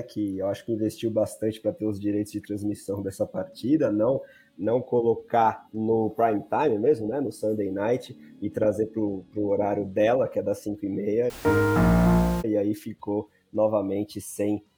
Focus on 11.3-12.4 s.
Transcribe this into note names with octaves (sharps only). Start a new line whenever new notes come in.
G#2 A#4
A#1
F3